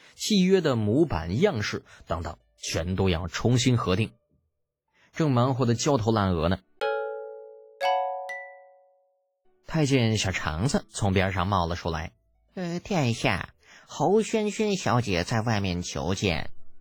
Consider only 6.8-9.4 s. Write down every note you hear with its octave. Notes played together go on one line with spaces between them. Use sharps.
A4 B4 C#5 G#5 F6
C#5 F5 F#5 A5 B5
B6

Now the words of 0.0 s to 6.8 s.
契约的模板样式等等，全都要重新核定。正忙活的焦头烂额呢。